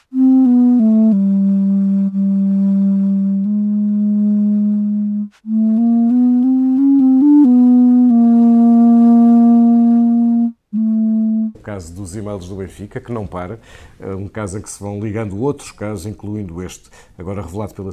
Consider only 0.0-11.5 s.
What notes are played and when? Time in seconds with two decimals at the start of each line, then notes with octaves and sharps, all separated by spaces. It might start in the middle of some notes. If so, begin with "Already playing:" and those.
0.13 C4
0.46 B3
0.80 A3
1.13 G3
2.12 G3
3.45 G#3
5.45 A3
5.78 A#3
6.11 B3
6.44 C4
6.78 C#4
7.00 C4
7.22 D4
7.45 B3
8.10 A#3
10.73 G#3
10.77 A3